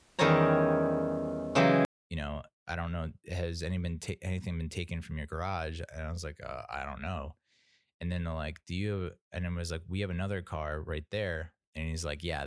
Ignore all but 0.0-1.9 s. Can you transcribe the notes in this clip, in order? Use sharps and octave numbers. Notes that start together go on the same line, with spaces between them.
E2 D#3 G3 C#4 C#5 A#5
C#3 E3 F#3 G#3 G4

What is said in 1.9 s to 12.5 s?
you know, I don't know, has any been ta- anything been taken from your garage? And I was like, uh, I don't know. And then they're like, do you? Have, and it was like, we have another car right there, and he's like, yeah,